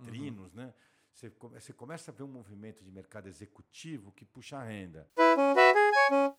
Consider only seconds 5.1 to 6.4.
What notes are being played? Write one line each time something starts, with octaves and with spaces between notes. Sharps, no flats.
E4 B4
C#4
F#4 B4 E5
G#4
C#5 G#5
C#4